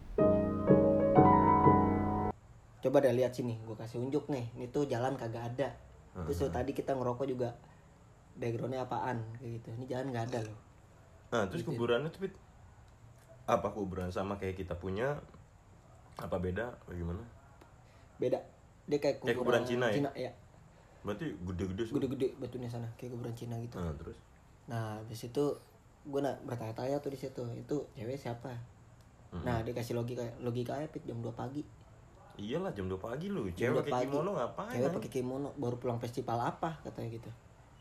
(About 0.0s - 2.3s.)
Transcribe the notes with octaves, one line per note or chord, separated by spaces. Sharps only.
F#2 D#3 G#3 D#5
F#2 D#3 G#3 C#5
C#5
C#5
F#2 D#3 G#3 F#5
B5
A#5
A#5
B5
F#2 D#3 G#3 B5